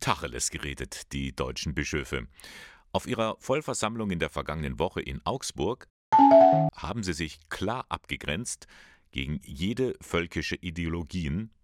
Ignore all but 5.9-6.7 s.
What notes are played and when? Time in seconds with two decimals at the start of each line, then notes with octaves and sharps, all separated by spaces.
6.12 A5
6.19 C#4 G#5
6.31 E5
6.41 F#5
6.52 D#3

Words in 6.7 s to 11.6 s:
haben sie sich klar abgegrenzt gegen jede völkische Ideologien